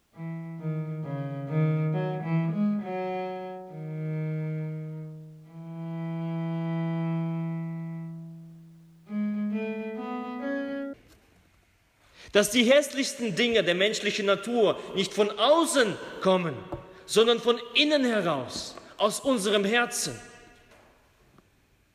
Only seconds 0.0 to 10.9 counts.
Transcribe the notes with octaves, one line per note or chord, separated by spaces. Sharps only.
E3
D#3
C#3
D#3
F#3
E3
G#3
F#3
D#3
E3
G#3
A3
B3
C#4